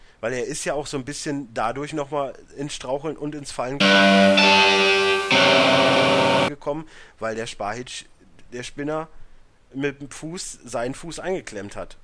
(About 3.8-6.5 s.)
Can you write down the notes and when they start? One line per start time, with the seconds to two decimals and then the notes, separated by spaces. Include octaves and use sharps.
3.81 G2
4.39 G4 A5
5.32 F#2 C3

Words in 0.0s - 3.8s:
weil er ist ja auch so ein bisschen dadurch nochmal ins Straucheln und ins Fallen